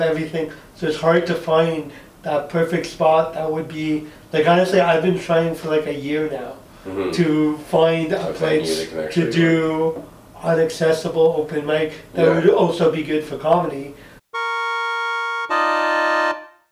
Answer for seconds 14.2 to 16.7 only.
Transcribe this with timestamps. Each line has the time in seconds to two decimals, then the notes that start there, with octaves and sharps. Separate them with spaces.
14.34 A#4 C#6
15.50 D#4 F4 D5 D#5 A5